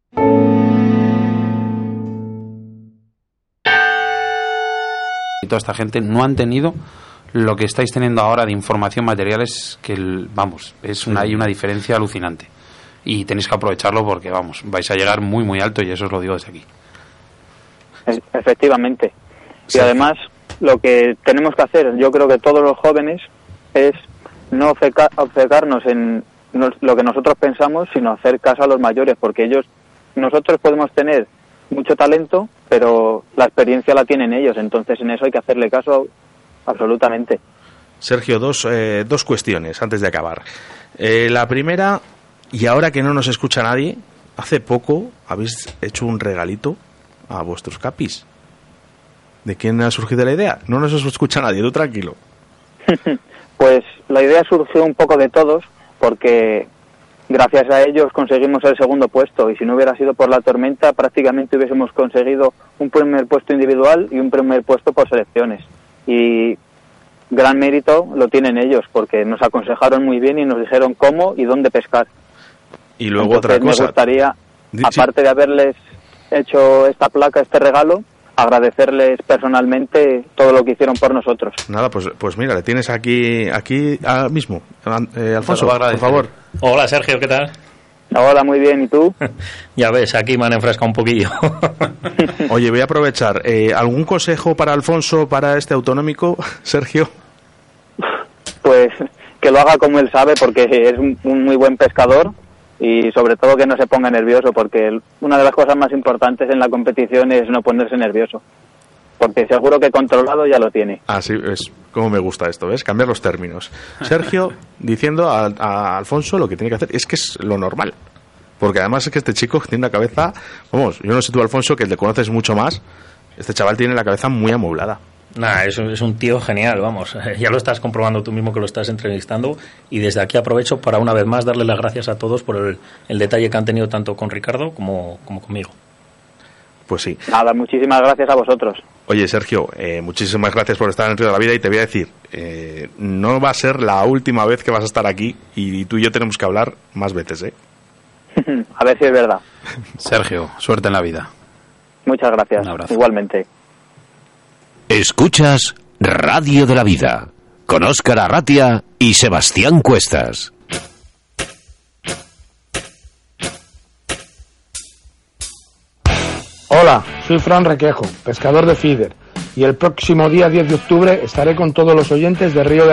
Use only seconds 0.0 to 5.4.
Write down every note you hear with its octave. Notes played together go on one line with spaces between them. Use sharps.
A2 F3 A3 B3 C#4 A4 A#4 C#5
A4 F#5 G5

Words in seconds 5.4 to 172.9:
y toda esta gente, no han tenido lo que estáis teniendo ahora de información materiales, que, vamos, es una, hay una diferencia alucinante. Y tenéis que aprovecharlo porque, vamos, vais a llegar muy, muy alto y eso os lo digo desde aquí. E- Efectivamente. Y además, lo que tenemos que hacer, yo creo que todos los jóvenes, es no obceca- obcecarnos en lo que nosotros pensamos, sino hacer caso a los mayores, porque ellos, nosotros podemos tener mucho talento, pero la experiencia la tienen ellos, entonces en eso hay que hacerle caso absolutamente. Sergio, dos, eh, dos cuestiones antes de acabar. Eh, la primera, y ahora que no nos escucha nadie, hace poco habéis hecho un regalito a vuestros capis. ¿De quién ha surgido la idea? No nos escucha nadie, tú tranquilo. Pues la idea surgió un poco de todos, porque gracias a ellos conseguimos el segundo puesto y si no hubiera sido por la tormenta prácticamente hubiésemos conseguido un primer puesto individual y un primer puesto por selecciones. Y gran mérito lo tienen ellos porque nos aconsejaron muy bien y nos dijeron cómo y dónde pescar. Y luego Entonces, otra cosa. Me gustaría, aparte de haberles hecho esta placa, este regalo, agradecerles personalmente todo lo que hicieron por nosotros. Nada, pues, pues mira, le tienes aquí, aquí ahora mismo. Eh, Alfonso, por favor. Hola Sergio, ¿qué tal? Hola, muy bien, ¿y tú? Ya ves, aquí me han enfrescado un poquillo. Oye, voy a aprovechar. eh, ¿Algún consejo para Alfonso para este autonómico, Sergio? pues que lo haga como él sabe porque es un, un muy buen pescador y sobre todo que no se ponga nervioso porque una de las cosas más importantes en la competición es no ponerse nervioso porque seguro que controlado ya lo tiene. Así es como me gusta esto, ¿ves? Cambiar los términos. Sergio diciendo a, a Alfonso lo que tiene que hacer es que es lo normal. Porque además es que este chico tiene una cabeza, vamos, yo no sé tú Alfonso, que le conoces mucho más, este chaval tiene la cabeza muy amoblada. Nah, es, un- es un tío genial, vamos. Ya lo estás comprobando tú mismo que lo estás entrevistando. Y desde aquí aprovecho para una vez más darle las gracias a todos por el, el detalle que han tenido tanto con Ricardo como, como conmigo. Pues sí. Nada, muchísimas gracias a vosotros. Oye, Sergio, eh, muchísimas gracias por estar en el Río de la Vida y te voy a decir, eh, no va a ser la última vez que vas a estar aquí y tú y yo tenemos que hablar más veces, ¿eh? a ver si es verdad. Sergio, suerte en la vida. Muchas gracias. Un abrazo. Igualmente. Escuchas Radio de la Vida con Óscar Arratia y Sebastián Cuestas. Hola, soy Fran Requejo, pescador de feeder, y el próximo día 10 de octubre estaré con todos los oyentes de Río de